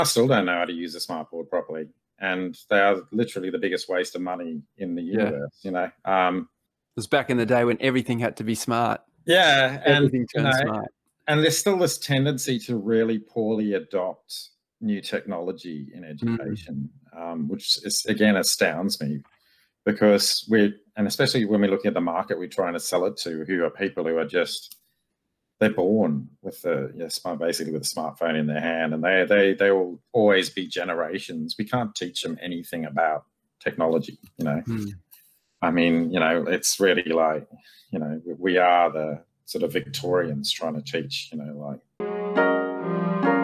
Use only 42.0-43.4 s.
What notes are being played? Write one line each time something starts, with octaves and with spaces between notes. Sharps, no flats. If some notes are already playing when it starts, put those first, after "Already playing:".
Already playing: F#3 G#3
C#4 F#4 A#4 D#5
F3 G3
C#4 F4 A#4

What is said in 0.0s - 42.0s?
I still don't know how to use a smart board properly and they are literally the biggest waste of money in the universe. Yeah. You know, um, it was back in the day when everything had to be smart. Yeah, everything and, turned you know, smart. And there's still this tendency to really poorly adopt new technology in mm. education, mm. um, which is, again astounds me because we're and especially when we're looking at the market we're trying to sell it to, who are people who are just they're born with the yeah, smart, basically with a smartphone in their hand, and they they they will always be generations. We can't teach them anything about technology, you know. Mm. I mean, you know, it's really like, you know, we are the sort of Victorians trying to teach, you know, like